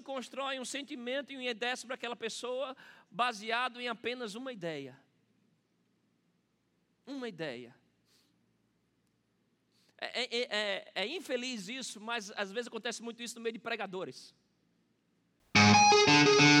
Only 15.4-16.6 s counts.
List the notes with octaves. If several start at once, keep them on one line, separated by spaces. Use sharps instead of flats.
G#2
G#5
G#4
D3
G#4
D3